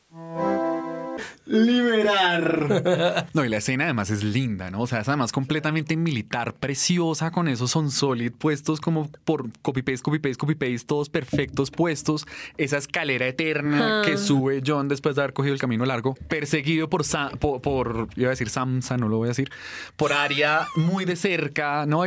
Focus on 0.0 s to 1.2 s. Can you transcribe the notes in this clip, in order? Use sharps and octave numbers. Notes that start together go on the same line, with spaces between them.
E3
G2 C4 E4
E3
E3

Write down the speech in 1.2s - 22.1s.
liberar? No, y la escena además es linda, ¿no? O sea, es además completamente militar, preciosa, con esos son solid puestos como por copy-paste, copy-paste, copy-paste, todos perfectos puestos. Esa escalera eterna Ah. que sube John después de haber cogido el camino largo, perseguido por, Sa- por, por- iba a decir Samsa, no lo voy a decir, por Aria muy de cerca, ¿no?